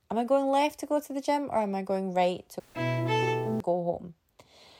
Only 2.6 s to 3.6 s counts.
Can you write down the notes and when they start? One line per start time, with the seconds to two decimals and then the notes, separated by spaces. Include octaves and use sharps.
2.76 B2 E4
2.98 E4
3.07 A4
3.22 G4
3.45 A3